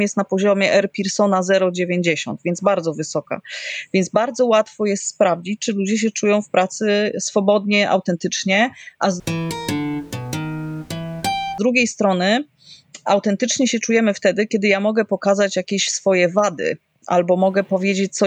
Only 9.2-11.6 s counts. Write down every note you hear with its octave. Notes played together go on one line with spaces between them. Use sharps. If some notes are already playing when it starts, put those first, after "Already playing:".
E3
A#4
D3
B2
D#3
E3
G5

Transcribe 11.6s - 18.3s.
drugiej strony autentycznie się czujemy wtedy, kiedy ja mogę pokazać jakieś swoje wady, albo mogę powiedzieć, co